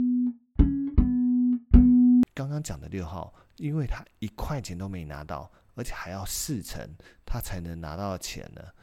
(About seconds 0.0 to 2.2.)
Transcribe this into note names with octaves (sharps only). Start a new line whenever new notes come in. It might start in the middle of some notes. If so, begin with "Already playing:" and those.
Already playing: B3
C#4
B3
B3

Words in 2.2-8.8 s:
刚刚讲的六号，因为他一块钱都没拿到，而且还要四成，他才能拿到钱呢，